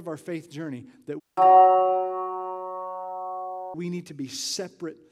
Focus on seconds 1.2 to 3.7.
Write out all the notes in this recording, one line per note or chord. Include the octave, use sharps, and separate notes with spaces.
F#3 A#5